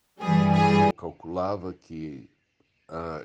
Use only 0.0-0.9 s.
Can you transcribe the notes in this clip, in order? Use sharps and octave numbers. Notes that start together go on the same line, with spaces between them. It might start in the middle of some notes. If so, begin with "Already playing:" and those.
G2 E3 G3 G#4
G#4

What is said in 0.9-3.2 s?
calculava que ah,